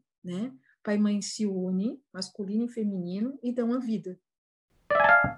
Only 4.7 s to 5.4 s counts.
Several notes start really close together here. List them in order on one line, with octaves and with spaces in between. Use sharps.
D5 E5 G#5 A5 F5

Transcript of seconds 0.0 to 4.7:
né? Pai e mãe se unem, masculino e feminino, e dão a vida.